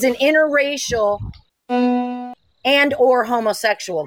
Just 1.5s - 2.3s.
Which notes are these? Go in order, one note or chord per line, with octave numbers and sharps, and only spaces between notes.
B3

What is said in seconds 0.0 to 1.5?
an interracial